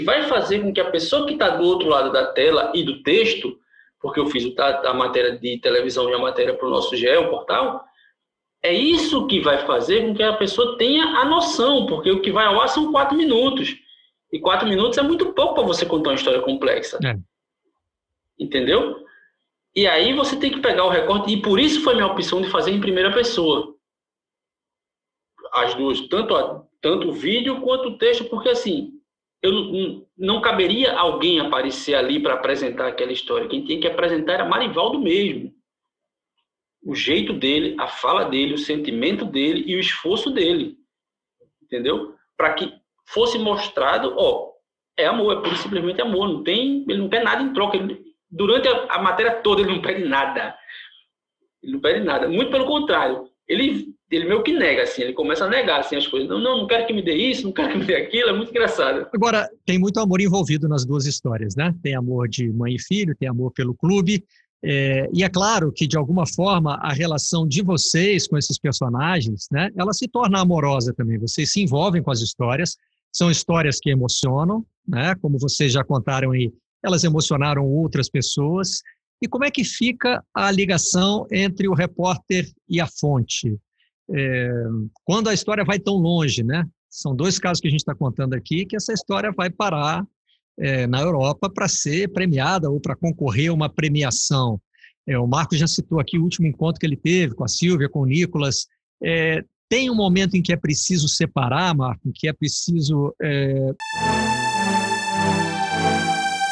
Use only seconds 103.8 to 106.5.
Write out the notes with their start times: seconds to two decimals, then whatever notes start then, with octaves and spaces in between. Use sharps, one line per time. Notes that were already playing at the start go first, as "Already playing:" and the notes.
Already playing: A5
103.92 E2 B2 A3
104.51 A2 G3
105.08 G2 E3 G3 A5
105.37 G5
105.67 F#2 E3 A3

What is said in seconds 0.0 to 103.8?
vai fazer com que a pessoa que está do outro lado da tela e do texto, porque eu fiz a, matéria de televisão e a matéria para o nosso GE, o portal, é isso que vai fazer com que a pessoa tenha a noção, porque o que vai ao ar são quatro minutos. E quatro minutos é muito pouco para você contar uma história complexa. É. Entendeu? E aí você tem que pegar o recorte, e por isso foi minha opção de fazer em primeira pessoa. As duas, tanto, a, tanto o vídeo quanto o texto, porque assim, eu não, caberia alguém aparecer ali para apresentar aquela história. Quem tem que apresentar era Marivaldo mesmo. O jeito dele, a fala dele, o sentimento dele e o esforço dele. Entendeu? Para que fosse mostrado, ó, é amor, é puro simplesmente amor. Não tem, ele não quer nada em troca. Ele, durante a, a, matéria toda ele não pede nada. Ele não pede nada. Muito pelo contrário. Ele, ele meio que nega, assim, ele começa a negar assim, as coisas. Não, não, não quero que me dê isso, não quero que me dê aquilo, é muito engraçado. Agora, tem muito amor envolvido nas duas histórias, né? Tem amor de mãe e filho, tem amor pelo clube. É, e é claro que, de alguma forma, a relação de vocês com esses personagens, né, ela se torna amorosa também. Vocês se envolvem com as histórias, são histórias que emocionam, né, como vocês já contaram aí, elas emocionaram outras pessoas. E como é que fica a ligação entre o repórter e a fonte? É, quando a história vai tão longe, né? São dois casos que a gente está contando aqui, que essa história vai parar é, na Europa para ser premiada ou para concorrer a uma premiação. É, o Marco já citou aqui o último encontro que ele teve com a Silvia, com o Nicolas. É, tem um momento em que é preciso separar, Marco, que é preciso é,